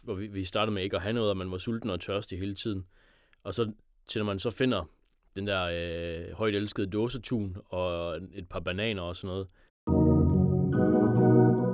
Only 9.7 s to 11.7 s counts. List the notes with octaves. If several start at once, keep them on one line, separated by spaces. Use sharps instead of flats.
E2 C#3 F#3 A#3 D#4
F#2 C#3 F#3
A#2 G#3 B3 D#4 F#4
B2 F#3 A#3 D#4 F#4
B3